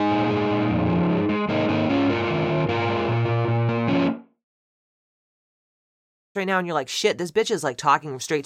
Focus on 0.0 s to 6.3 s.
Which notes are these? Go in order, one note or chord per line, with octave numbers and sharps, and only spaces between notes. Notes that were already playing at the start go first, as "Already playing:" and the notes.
Already playing: G#3 D#4 G#4
A#2
G#3
A#2
F2
F3
G#3
G#3
G#3 A#3 D#4
G#2 A#3 D#4
G#2 C#4 F4
G#3 F4 A#4
D#3
D#3
G#2 F4 A#4
G#3
A#2
A#2
A#2
A#3
F3 C#4 F4